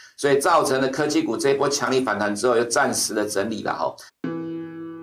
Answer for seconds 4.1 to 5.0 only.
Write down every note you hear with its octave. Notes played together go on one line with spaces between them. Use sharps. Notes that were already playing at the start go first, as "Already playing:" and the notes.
E3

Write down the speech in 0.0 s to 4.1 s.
所以造成了科技股这一波强力反弹之后，又暂时的整理了哈。